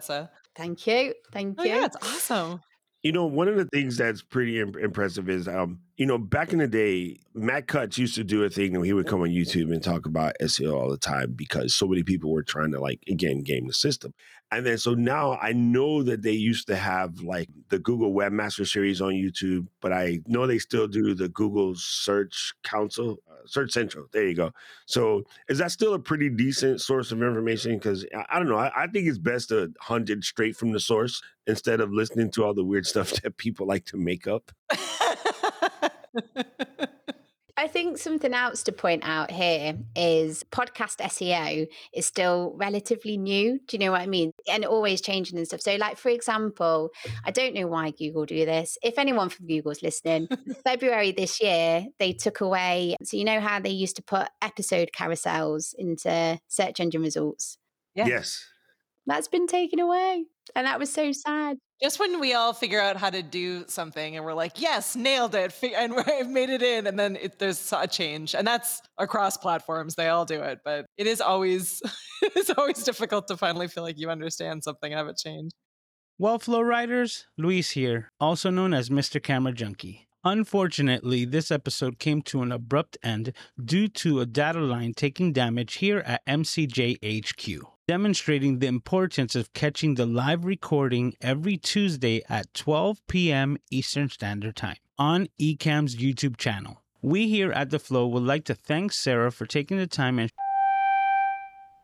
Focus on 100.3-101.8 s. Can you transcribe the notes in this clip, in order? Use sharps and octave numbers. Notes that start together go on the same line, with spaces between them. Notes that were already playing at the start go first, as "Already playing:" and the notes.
G5